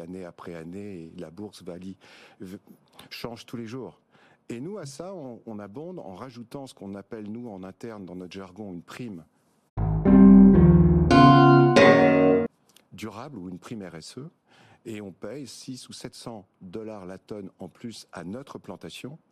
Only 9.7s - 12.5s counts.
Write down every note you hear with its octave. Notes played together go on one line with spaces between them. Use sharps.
G#1
F1 G3 C4
A#1 D#2 D#3 F3
C#3 B3 C#4 F4 F#5
F#2 D#3 A#3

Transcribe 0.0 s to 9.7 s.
année après année et la bourse change tous les jours. Et nous, à ça, on, abonde en rajoutant ce qu'on appelle, nous, en interne, dans notre jargon, une prime